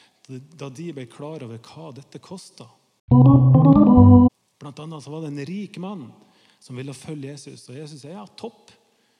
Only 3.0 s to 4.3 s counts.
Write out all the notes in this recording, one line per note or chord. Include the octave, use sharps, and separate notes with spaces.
C3 B3
C#4
C3
D#3 C4
C#4
G#3 D4
B3
G2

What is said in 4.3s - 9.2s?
Blant annet så var det en rik mann som ville følge Jesus. Og Jesus sier ja, topp.